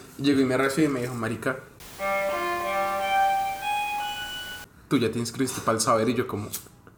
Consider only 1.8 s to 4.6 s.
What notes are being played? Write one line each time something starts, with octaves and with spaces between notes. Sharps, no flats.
G3
F4
G3
G5
G#5
F#6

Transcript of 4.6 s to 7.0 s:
tú ya te inscribiste para el saber. Y yo, como,